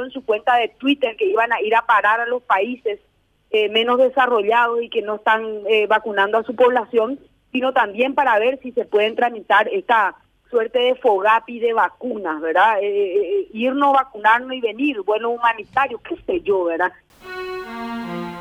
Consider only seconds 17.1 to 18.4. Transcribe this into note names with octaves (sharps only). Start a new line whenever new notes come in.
F#4
A#3
F3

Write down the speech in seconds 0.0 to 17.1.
en su cuenta de Twitter que iban a ir a parar a los países eh, menos desarrollados y que no están eh, vacunando a su población, sino también para ver si se pueden tramitar esta suerte de fogapi de vacunas, ¿verdad? Eh, irnos, vacunarnos y venir, bueno, humanitario, qué sé yo, ¿verdad?